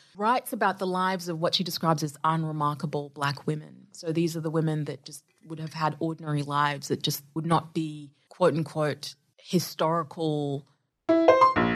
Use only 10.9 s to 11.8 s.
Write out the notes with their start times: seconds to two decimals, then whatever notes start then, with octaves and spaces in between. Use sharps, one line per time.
11.09 E4
11.28 C5
11.41 C6
11.56 A#1